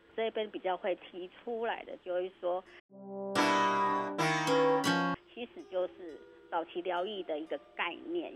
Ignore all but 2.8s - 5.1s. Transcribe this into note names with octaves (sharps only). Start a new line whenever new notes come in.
C3 G3
B2 A#3 D4 E4
D#3 A#3 E4
C#4 B4
F#2 B2 D#3 F3 C#4 B5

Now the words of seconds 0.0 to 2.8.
这边比较会提出来的，就是说，